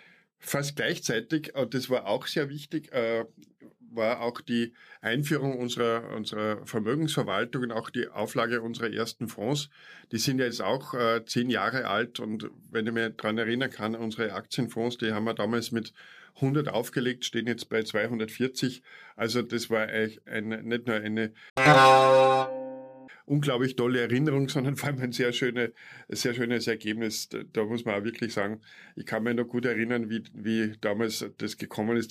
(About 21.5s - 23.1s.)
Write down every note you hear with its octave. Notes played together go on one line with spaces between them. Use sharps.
C3
D3
C3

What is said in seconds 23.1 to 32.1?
unglaublich tolle Erinnerung, sondern vor allem ein sehr, schöne, sehr schönes Ergebnis. Da muss man auch wirklich sagen, ich kann mich noch gut erinnern, wie, wie damals das gekommen ist.